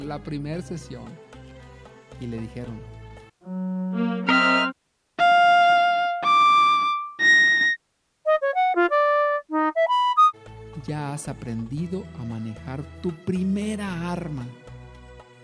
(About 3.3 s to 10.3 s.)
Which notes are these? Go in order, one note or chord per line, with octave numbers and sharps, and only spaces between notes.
F#3
A#3
C4 A#4 D#5 E5 F6
F5
D6
A#6
D#5
C#5
F#5
F4
D5
D#4
E5
B5
D#6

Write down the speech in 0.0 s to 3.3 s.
la primer sesión. Y le dijeron,